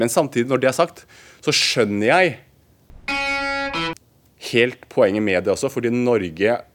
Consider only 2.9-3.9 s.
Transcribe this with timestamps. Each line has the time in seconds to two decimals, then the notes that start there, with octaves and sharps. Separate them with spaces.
3.09 C#4
3.75 E3